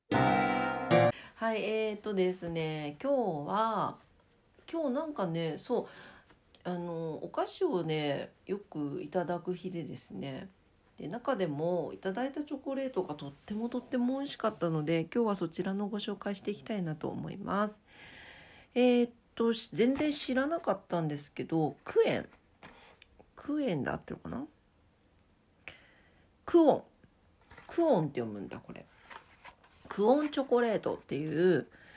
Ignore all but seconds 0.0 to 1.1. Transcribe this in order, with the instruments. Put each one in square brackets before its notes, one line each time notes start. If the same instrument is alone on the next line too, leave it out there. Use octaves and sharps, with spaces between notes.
[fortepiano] C2 D3 [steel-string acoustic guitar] B3 E4 [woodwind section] C4 A#4
[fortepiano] A#2 F3 [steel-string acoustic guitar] E3 A#3 F#5 [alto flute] D5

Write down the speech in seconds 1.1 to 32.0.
はいえーとですね今日は今日なんかねそうあのお菓子をねよくいただく日でですね。で中でもいただいたチョコレートがとってもとっても美味しかったので今日はそちらのご紹介していきたいなと思います。えー、っと全然知らなかったんですけどクエン。クエンだってるかな？クオン。クオンって読むんだこれ。クオンチョコレートっていう